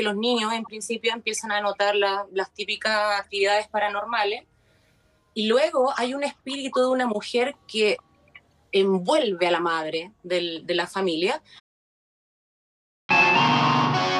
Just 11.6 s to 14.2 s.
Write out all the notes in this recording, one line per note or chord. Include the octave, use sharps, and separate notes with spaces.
F#3 C4 F4 G#5 A5
B2 D3 A#3 A#5 C6 C#6
C#4 F#4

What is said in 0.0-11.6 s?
los niños en principio empiezan a notar la- las típicas actividades paranormales. Y luego hay un espíritu de una mujer que envuelve a la madre del- de la familia